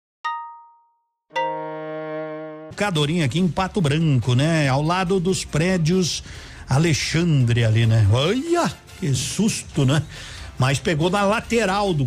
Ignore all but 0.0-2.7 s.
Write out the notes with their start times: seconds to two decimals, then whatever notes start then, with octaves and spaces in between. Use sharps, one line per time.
0.24 A#5 D#6 A#6
1.36 D#3 C5 A#5 B6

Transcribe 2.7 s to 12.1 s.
Cadorim aqui em Pato Branco, né? Ao lado dos prédios Alexandre ali, né? Olha, que susto, né? Mas pegou na lateral do